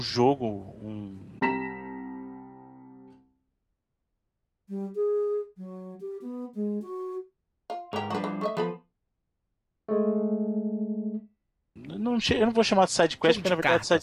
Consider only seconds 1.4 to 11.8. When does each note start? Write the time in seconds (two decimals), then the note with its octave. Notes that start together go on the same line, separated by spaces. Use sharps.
1.41 C2 G3 A#5 A#6 B6 E7
4.69 G3
4.95 G#4
5.57 F#3
6.01 G4
6.22 B3
6.55 G#3
6.82 F#4
7.70 F4
7.93 G#2 E3 G4 A#4
8.10 F3 G3 D4 F#4 B4
8.24 E3
8.41 A3 D#5 E5
8.57 F3 B3 A4 B5
9.89 G#3 A3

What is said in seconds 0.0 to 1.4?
jogo, um,